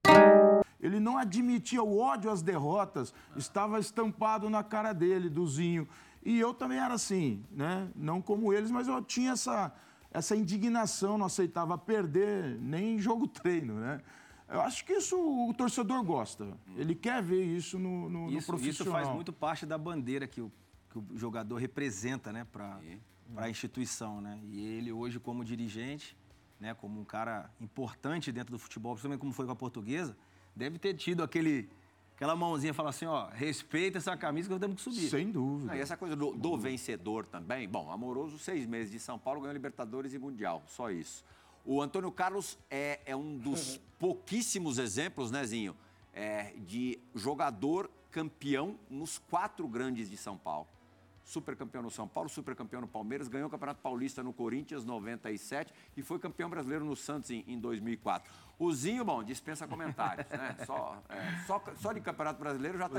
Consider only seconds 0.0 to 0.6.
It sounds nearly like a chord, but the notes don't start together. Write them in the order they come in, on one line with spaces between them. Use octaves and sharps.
G4 D#4 G3 G#3